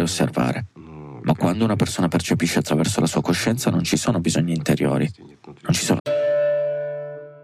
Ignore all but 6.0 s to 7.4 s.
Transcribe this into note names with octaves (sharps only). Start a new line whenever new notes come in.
D3 E4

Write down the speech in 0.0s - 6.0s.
osservare. Ma quando una persona percepisce attraverso la sua coscienza non ci sono bisogni interiori, non ci sono